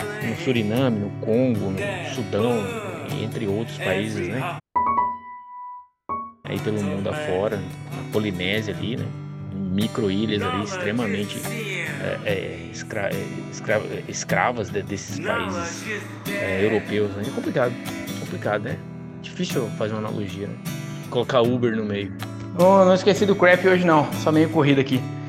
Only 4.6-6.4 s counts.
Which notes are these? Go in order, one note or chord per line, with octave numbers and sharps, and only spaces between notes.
B5
C#6
B5
C#6